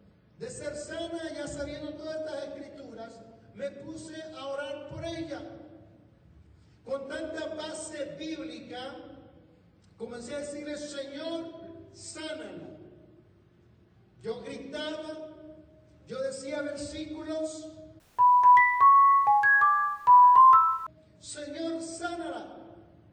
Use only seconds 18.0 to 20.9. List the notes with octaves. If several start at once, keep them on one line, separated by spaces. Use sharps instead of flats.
B5
B5
B6
C#6
G#5
G#6
D6
B5
C6
E6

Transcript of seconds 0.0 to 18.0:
de ser sana, ya sabiendo todas estas escrituras, me puse a orar por ella. Con tanta base bíblica, comencé a decirle, Señor, sánala. Yo gritaba, yo decía versículos,